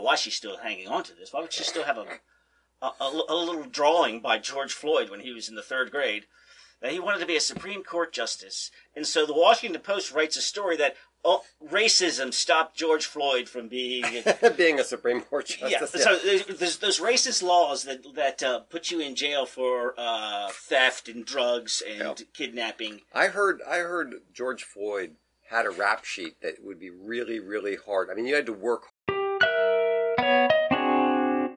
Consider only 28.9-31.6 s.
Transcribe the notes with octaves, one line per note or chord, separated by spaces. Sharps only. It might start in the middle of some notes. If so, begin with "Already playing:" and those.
G4
A#4 E5 F#6
B3 C#5
D#5
C4 D4 F#4 G#4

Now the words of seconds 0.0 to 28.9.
why she's still hanging on to this. Why would she still have a a, a, a little drawing by George Floyd when he was in the third grade? That he wanted to be a Supreme Court justice, and so the Washington Post writes a story that oh, racism stopped George Floyd from being. Being a Supreme Court justice. yeah, so there's, there's those racist laws that that uh, put you in jail for uh, theft and drugs and Yeah. kidnapping. I heard I heard George Floyd had a rap sheet that would be really really hard. I mean, you had to work